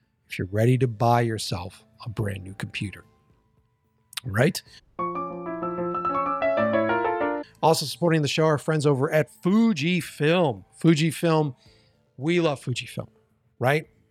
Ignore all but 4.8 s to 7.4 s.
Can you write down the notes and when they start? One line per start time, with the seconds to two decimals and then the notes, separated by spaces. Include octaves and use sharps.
4.99 F3 C#6
5.15 C#4 D6
5.30 F3
5.46 E4
5.62 F3 E6
5.78 F3
5.94 F3 E6
6.05 C#4 E6
6.14 C#6
6.26 C#4 D6
6.41 C#4 E5
6.57 A2 D5
6.73 E4 C#5
6.89 F4 A#4
7.05 F4 A4
7.21 D4 A#4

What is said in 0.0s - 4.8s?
if you're ready to buy yourself a brand new computer. Right.